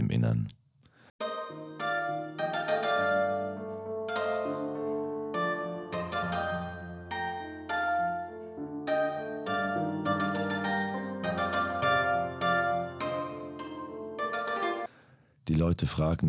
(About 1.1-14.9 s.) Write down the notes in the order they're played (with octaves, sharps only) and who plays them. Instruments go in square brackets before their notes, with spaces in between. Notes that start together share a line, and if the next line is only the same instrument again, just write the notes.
[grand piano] A#3 [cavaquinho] C5 D#5
[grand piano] D#3
[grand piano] F4 [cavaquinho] D5 F5
[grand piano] D#3
[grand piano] F3 [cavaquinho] D#5 G5
[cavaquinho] F5 A5
[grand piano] A3 [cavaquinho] D#5 G5
[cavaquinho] D5 F5
[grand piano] G2
A3
A3
A3
[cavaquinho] F5
[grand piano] A3 [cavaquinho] C5 D#5
[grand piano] D3
A3
A3
[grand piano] F3 [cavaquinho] D5
[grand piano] F3
[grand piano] F2 [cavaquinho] C5 D#5
[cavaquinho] D5 F5
[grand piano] F2
[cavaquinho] D#5 G5
[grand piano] F2
F3
[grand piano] A3 [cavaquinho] G5 A#5
[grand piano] D#4
[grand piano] D#4 [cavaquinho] F5 A5
[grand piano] F3
A3
D3
[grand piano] D3 [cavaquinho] D#5 G5
[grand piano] A3
[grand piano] G2 [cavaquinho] D5 F5
[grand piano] D#3
[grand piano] G2 [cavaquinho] D5 F5
[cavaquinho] D5 F5
[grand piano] A#3 [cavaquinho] F5 A5
[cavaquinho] F5 A5
[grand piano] G3 [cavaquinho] G5 A#5
[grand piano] C4
[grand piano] F2 [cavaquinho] D#5 G5
[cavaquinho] D5 F5
[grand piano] C4 [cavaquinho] D5 F5
[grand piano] C3 [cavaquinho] D5 F5
[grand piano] F3
[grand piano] F3 [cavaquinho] D5 F5
[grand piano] F3
[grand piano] D3 [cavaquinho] C5 D#5
[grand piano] A3
[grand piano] D#4 [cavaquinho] C5
[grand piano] A3
[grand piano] A#3 [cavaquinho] D5
[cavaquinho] D5 F5
[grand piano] A#3 [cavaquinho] D5
[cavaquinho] G4
F4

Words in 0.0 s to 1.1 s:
im Innern.